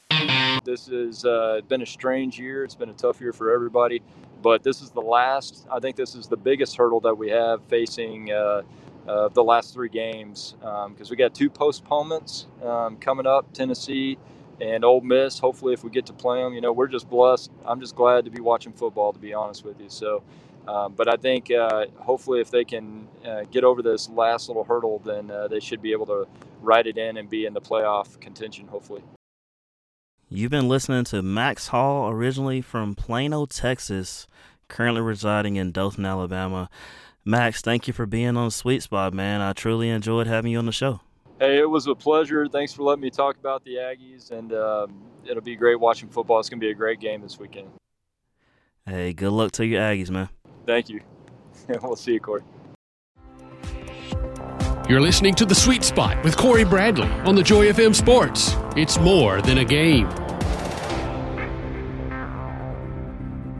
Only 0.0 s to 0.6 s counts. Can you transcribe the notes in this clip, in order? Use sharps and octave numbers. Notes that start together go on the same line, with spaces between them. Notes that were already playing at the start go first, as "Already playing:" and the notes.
D#3
C3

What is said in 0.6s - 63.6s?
This has uh, been a strange year. It's been a tough year for everybody. But this is the last. I think this is the biggest hurdle that we have facing uh, uh, the last three games because um, we got two postponements um, coming up: Tennessee and Ole Miss. Hopefully, if we get to play them, you know, we're just blessed. I'm just glad to be watching football, to be honest with you. So. Um, but I think uh, hopefully, if they can uh, get over this last little hurdle, then uh, they should be able to ride it in and be in the playoff contention, hopefully. You've been listening to Max Hall, originally from Plano, Texas, currently residing in Dothan, Alabama. Max, thank you for being on Sweet Spot, man. I truly enjoyed having you on the show. Hey, it was a pleasure. Thanks for letting me talk about the Aggies, and um, it'll be great watching football. It's going to be a great game this weekend. Hey, good luck to your Aggies, man. Thank you. we'll see you, Cory. You're listening to The Sweet Spot with Cory Bradley on the Joy FM Sports. It's more than a game.